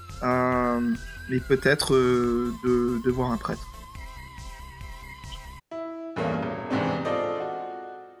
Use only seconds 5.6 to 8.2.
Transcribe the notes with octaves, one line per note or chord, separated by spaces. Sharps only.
E4
E2 G2 A3 A#3 C#4
E1
E2 G#2 C3 G#3 C4 D4
F4 A4 C5 D5 D#5
F#4